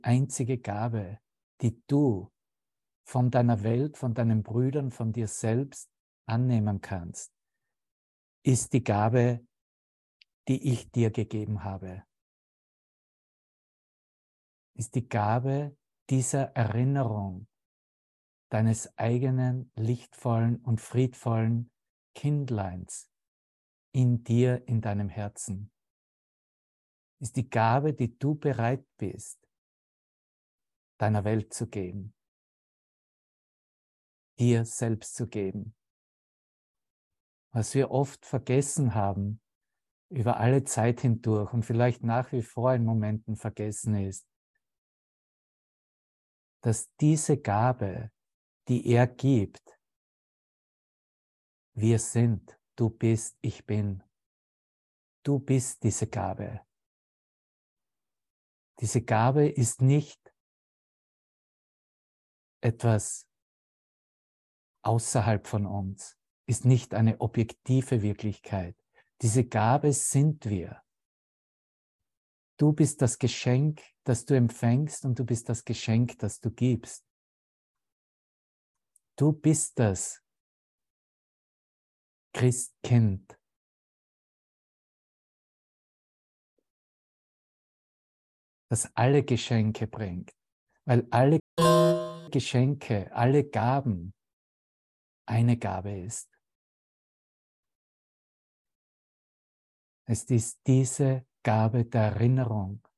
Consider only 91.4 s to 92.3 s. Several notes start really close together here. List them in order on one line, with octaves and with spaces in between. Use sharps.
E3 F4 D#4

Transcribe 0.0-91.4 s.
einzige Gabe, die du von deiner Welt, von deinen Brüdern, von dir selbst annehmen kannst, ist die Gabe die ich dir gegeben habe, ist die Gabe dieser Erinnerung deines eigenen lichtvollen und friedvollen Kindleins in dir, in deinem Herzen. Ist die Gabe, die du bereit bist, deiner Welt zu geben, dir selbst zu geben. Was wir oft vergessen haben, über alle Zeit hindurch und vielleicht nach wie vor in Momenten vergessen ist, dass diese Gabe, die er gibt, wir sind, du bist, ich bin. Du bist diese Gabe. Diese Gabe ist nicht etwas außerhalb von uns, ist nicht eine objektive Wirklichkeit, diese Gabe sind wir. Du bist das Geschenk, das du empfängst und du bist das Geschenk, das du gibst. Du bist das Christkind. das alle Geschenke bringt, weil alle